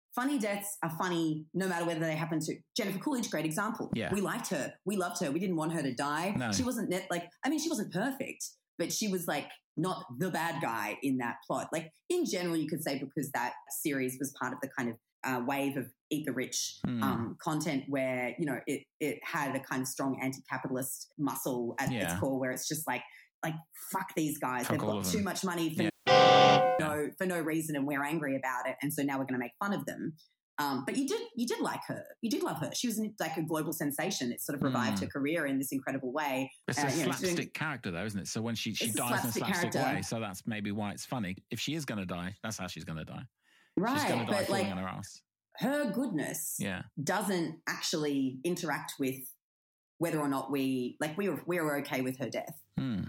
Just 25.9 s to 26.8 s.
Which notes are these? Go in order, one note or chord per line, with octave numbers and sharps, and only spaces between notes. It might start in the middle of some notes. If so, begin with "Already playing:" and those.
C#2 G4 C5 F#5